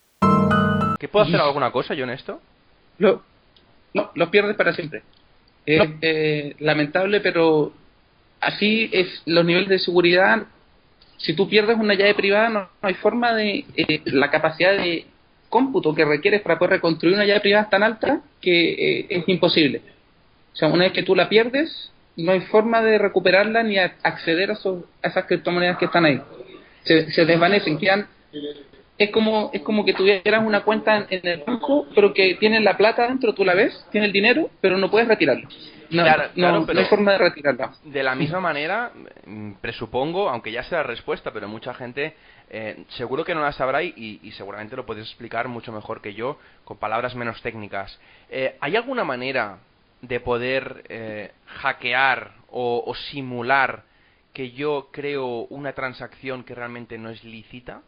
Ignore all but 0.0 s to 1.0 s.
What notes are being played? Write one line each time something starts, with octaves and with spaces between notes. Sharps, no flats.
G1 G2 D#3 A3 D#4 C6 E6
D#6 F#6
E6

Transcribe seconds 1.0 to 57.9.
¿Que puedo hacer alguna cosa yo en esto? Lo, no, lo pierdes para siempre. Es lamentable, pero así es los niveles de seguridad si tú pierdes una llave privada, no, hay forma de. Eh, la capacidad de cómputo que requieres para poder reconstruir una llave privada es tan alta que eh, es imposible. O sea, una vez que tú la pierdes, no hay forma de recuperarla ni acceder a, esas criptomonedas que están ahí. Se, se desvanecen, quedan es como es como que tuvieras una cuenta en, el banco, pero que tiene la plata dentro, tú la ves, tiene el dinero, pero no puedes retirarlo. No, no, hay forma de retirarla. De la misma manera, mm, presupongo, aunque ya sea la respuesta, pero mucha gente eh, seguro que no la sabrá y, seguramente lo puedes explicar mucho mejor que yo, con palabras menos técnicas. Eh, ¿Hay alguna manera de poder eh, hackear o simular que yo creo una transacción que realmente no es lícita?